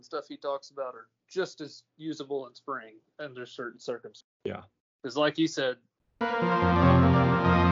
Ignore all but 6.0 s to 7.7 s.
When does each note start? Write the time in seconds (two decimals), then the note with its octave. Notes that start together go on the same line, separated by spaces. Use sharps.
6.21 A#3 B4
6.42 F3
6.52 C5
6.62 F2
6.76 D5
6.82 C3 C#5
7.03 A#3
7.14 D5
7.24 F3
7.45 F2 D#5